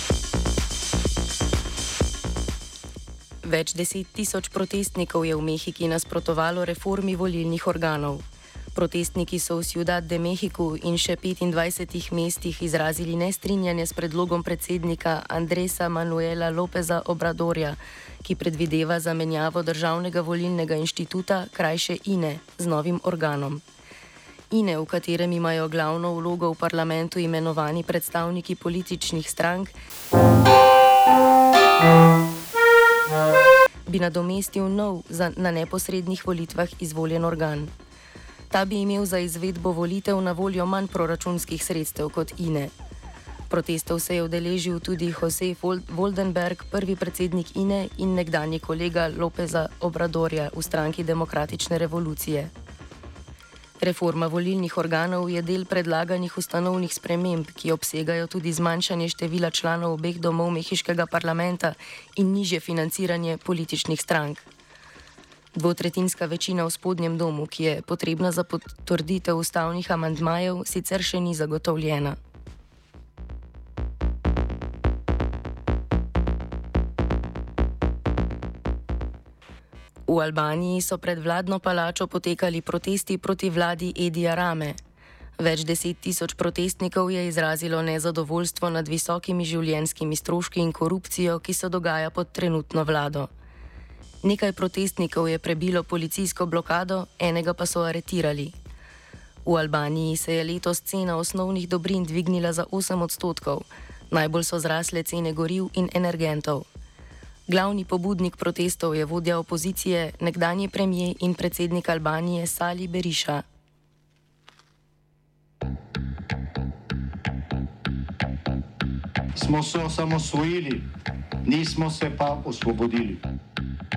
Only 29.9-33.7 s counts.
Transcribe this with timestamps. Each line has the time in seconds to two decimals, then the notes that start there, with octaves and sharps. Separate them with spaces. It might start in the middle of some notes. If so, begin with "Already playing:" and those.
30.13 A1 F2 F3
30.45 G4 B4 C5 G5 A5 C6
31.07 C4 A5
31.53 F4 G4 D#5
31.81 E3 E4 B6
32.55 A#4
33.08 D#3
33.33 C5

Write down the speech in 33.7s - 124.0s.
bi nadomestil nov za, na neposrednih volitvah izvoljen organ. Ta bi imel za izvedbo volitev na voljo manj proračunskih sredstev kot INE. Protestov se je udeležil tudi Jose Voldenberg, prvi predsednik INE in nekdani kolega Lopeza Obradorja v stranki Demokratične revolucije. Reforma volilnih organov je del predlaganih ustanovnih sprememb, ki obsegajo tudi zmanjšanje števila članov obeh domov mehiškega parlamenta in niže financiranje političnih strank. Dvotretinska večina v spodnjem domu, ki je potrebna za potrditev ustavnih amandmajev, sicer še ni zagotovljena. V Albaniji so pred vladno palačo potekali protesti proti vladi Edija Rame. Več deset tisoč protestnikov je izrazilo nezadovoljstvo nad visokimi življenskimi stroški in korupcijo, ki se dogaja pod trenutno vlado. Nekaj protestnikov je prebilo policijsko blokado, enega pa so aretirali. V Albaniji se je letos cena osnovnih dobrin dvignila za 8 odstotkov, najbolj so zrasle cene goriv in energentov. Glavni pobudnik protestov je vodja opozicije, nekdanji premijer in predsednik Albanije Sali Beriša. Smo se osamosvojili, nismo se pa osvobodili.